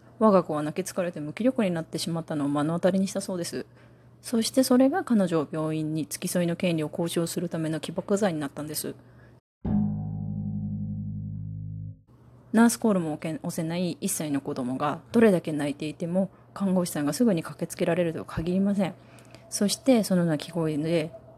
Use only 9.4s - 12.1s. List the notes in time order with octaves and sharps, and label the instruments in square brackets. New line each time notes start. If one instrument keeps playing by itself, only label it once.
[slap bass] G#1 [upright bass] G3 G#3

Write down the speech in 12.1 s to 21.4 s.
ナースコールも押せない1歳の子供がどれだけ泣いていても看護師さんがすぐに駆けつけられるとは限りません。そしてその泣き声で